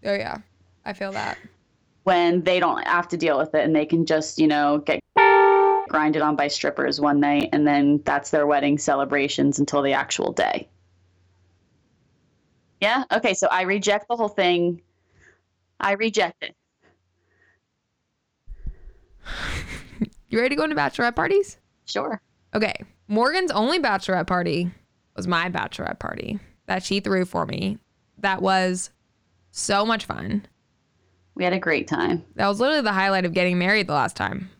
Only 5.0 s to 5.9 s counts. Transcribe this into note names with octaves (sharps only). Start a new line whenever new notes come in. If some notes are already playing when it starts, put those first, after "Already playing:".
G4 A4 A#4